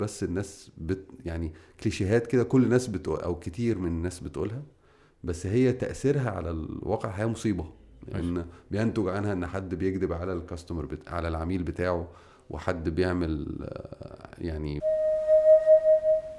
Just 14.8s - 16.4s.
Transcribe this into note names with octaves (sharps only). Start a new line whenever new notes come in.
D#5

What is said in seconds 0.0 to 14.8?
بس الناس بت يعني كليشيهات كده كل الناس بتقول أو كتير من الناس بتقولها بس هي تأثيرها على الواقع هي مصيبة. لأن بينتج عنها إن حد بيكذب على الكاستمر بت... على العميل بتاعه وحد بيعمل يعني